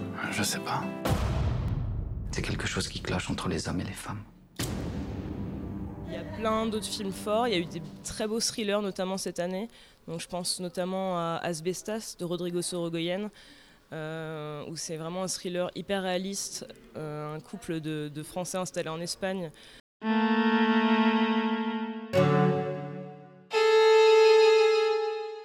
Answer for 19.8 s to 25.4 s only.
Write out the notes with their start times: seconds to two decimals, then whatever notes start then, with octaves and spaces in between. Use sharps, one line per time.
20.03 A3 A#3
22.13 D3 F#3 C#4
23.51 G#4 A4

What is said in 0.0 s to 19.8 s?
Je sais pas. C'est quelque chose qui cloche entre les hommes et les femmes. Il y a plein d'autres films forts. Il y a eu des très beaux thrillers, notamment cette année. Donc, je pense notamment à Asbestas de Rodrigo Sorogoyen, euh, où c'est vraiment un thriller hyper réaliste. euh, un couple de, de Français installés en Espagne,